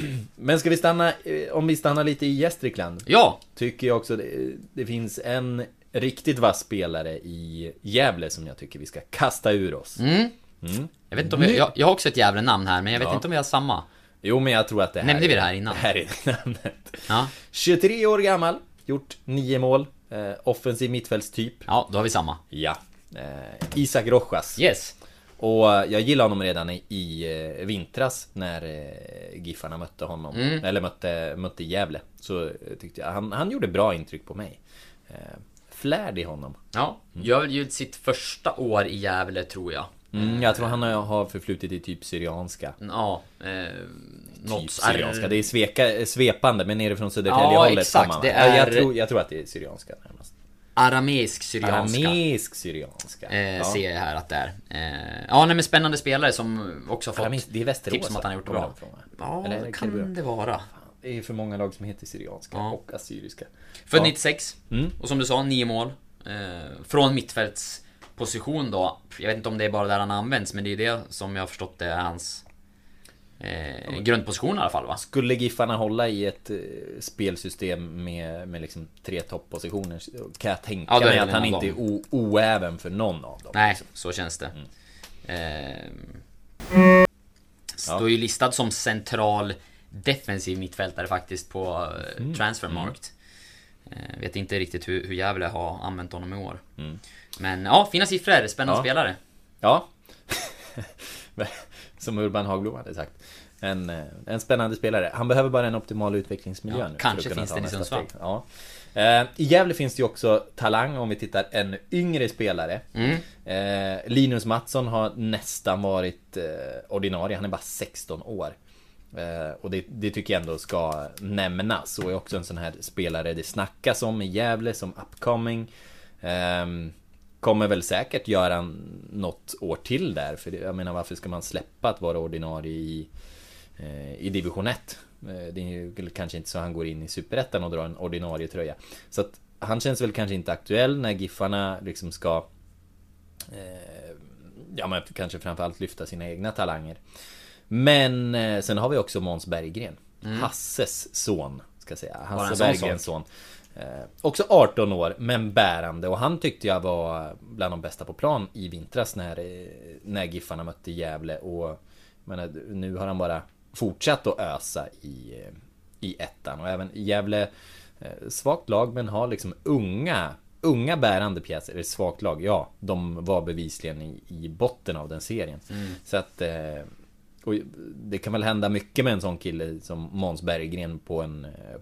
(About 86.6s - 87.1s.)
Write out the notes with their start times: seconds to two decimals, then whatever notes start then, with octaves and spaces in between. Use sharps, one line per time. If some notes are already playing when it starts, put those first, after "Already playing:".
86.73 F#3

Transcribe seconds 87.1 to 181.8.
står ju listad som central defensiv mittfältare faktiskt på eh, Mm. Transfermarkt. Eh, vet inte riktigt hur, hur Gävle har använt honom i år. Mm. Men ja, fina siffror, spännande Ja. spelare. Ja. Som Urban Hagblom hade sagt. En, eh, en spännande spelare. Han behöver bara en optimal utvecklingsmiljö Ja, nu. kanske finns den i Sundsvall. Ja. Eh, I Gävle finns det ju också talang om vi tittar en yngre spelare. Mm. Eh, Linus Mattsson har nästan varit eh, ordinarie, han är bara 16 år. Och det, det tycker jag ändå ska nämnas. Och är också en sån här spelare det snackas om i Gävle som upcoming. Ehm, kommer väl säkert göra något år till där. För jag menar varför ska man släppa att vara ordinarie i, i division 1? Eh, det är ju kanske inte så han går in i superettan och drar en ordinarie tröja. Så att han känns väl kanske inte aktuell när Giffarna liksom ska eh, Ja men kanske framförallt lyfta sina egna talanger. Men eh, sen har vi också Måns Berggren. Mm. Hasses son, ska jag säga. Hasse Berggrens son. Eh, också 18 år, men bärande. Och han tyckte jag var bland de bästa på plan i vintras när, eh, när Giffarna mötte Gävle. Och jag menar, nu har han bara fortsatt att ösa i, i ettan. Och även Gävle, eh, svagt lag, men har liksom unga Unga bärande pjäser, eller svagt lag, ja, de var bevisligen i, i botten av den serien. Mm. Så att eh, och det kan väl hända mycket med en sån kille som Måns Berggren på en, eh,